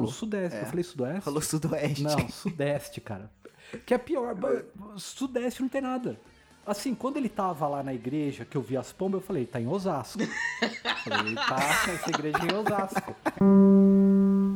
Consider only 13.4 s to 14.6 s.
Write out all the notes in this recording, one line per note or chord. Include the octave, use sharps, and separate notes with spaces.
G3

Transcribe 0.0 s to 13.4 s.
Então, sudeste. Eu falei sudoeste? Falou sudoeste. Não, sudeste, cara. Que é pior. Sudeste não tem nada. Assim, quando ele tava lá na igreja, que eu vi as pombas, eu falei, tá em Osasco. falei, tá nessa igreja em Osasco.